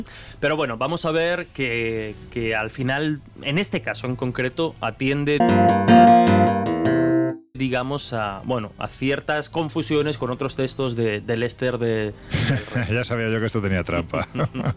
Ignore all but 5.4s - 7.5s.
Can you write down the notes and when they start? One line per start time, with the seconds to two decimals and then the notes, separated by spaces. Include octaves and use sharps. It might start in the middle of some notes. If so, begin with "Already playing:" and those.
Already playing: F3 A#3
5.49 G2
5.69 G2
5.88 F3 A#3
6.07 F3
6.27 G2
6.47 G2
6.66 E2
6.85 C3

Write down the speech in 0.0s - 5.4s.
Pero bueno, vamos a ver que, que al final, en este caso en concreto, atiende,